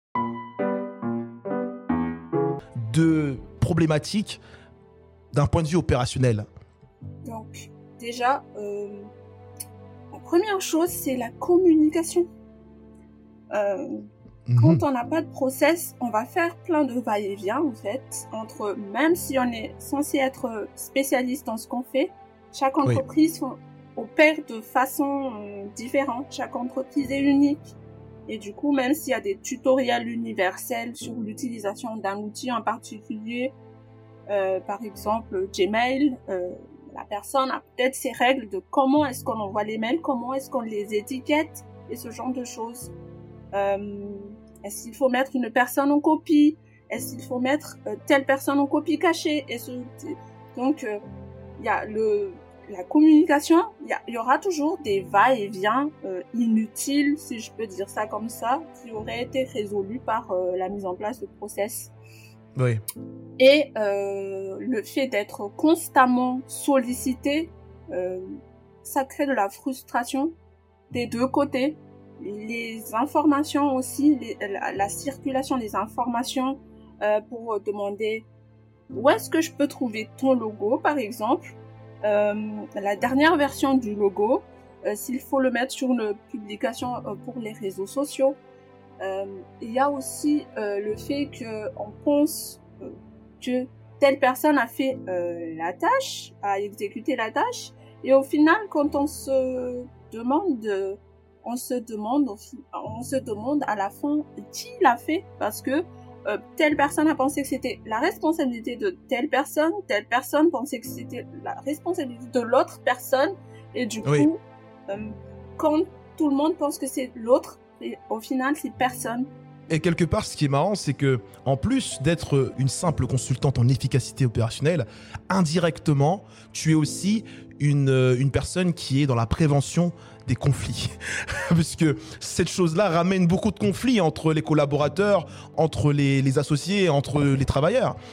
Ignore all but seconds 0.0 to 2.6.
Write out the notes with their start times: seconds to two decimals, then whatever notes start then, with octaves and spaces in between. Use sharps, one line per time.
0.15 A#2 B5
0.59 G3 B3
1.02 A#2
1.45 G3
1.50 B3
1.89 E2
2.33 C#3 E3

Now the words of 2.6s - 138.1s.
de problématiques d'un point de vue opérationnel? Donc, déjà, la première chose, c'est la communication. Quand mhm. on n'a pas de process, on va faire plein de va-et-vient en fait entre même si on est censé être spécialiste dans ce qu'on fait, chaque entreprise opère de façon euh, différente, chaque entreprise est unique. Et du coup, même s'il y a des tutoriels universels sur l'utilisation d'un outil en particulier, euh, par exemple Gmail, euh, la personne a peut-être ses règles de comment est-ce qu'on envoie les mails, comment est-ce qu'on les étiquette et ce genre de choses. Euh, est-ce qu'il faut mettre une personne en copie? Est-ce qu'il faut mettre euh, telle personne en copie cachée? Et ce, donc il euh, y a le la communication, il y, aura toujours des va-et-vient euh, inutiles, si je peux dire ça comme ça, qui auraient été résolus par la mise en place de process. Oui. Et le fait d'être constamment sollicité, ça crée de la frustration des deux côtés les informations aussi, la, circulation des informations euh, pour demander où est-ce que je peux trouver ton logo, par exemple, euh, la dernière version du logo, euh, s'il faut le mettre sur une publication euh, pour les réseaux sociaux. Euh, il y a aussi le fait que on pense que telle personne a fait la tâche, a exécuté la tâche, et au final, quand on se demande on se demande, on se demande à la fin qui l'a fait parce que euh, telle personne a pensé que c'était la responsabilité de telle personne, telle personne pensait que c'était la responsabilité de l'autre personne et du coup, euh, quand tout le monde pense que c'est l'autre, au final c'est personne. Et quelque part, ce qui est marrant, c'est que en plus d'être une simple consultante en efficacité opérationnelle, indirectement, tu es aussi une, euh, une personne qui est dans la prévention des conflits. Puisque cette chose-là ramène beaucoup de conflits entre les collaborateurs, entre les, les associés, entre les travailleurs.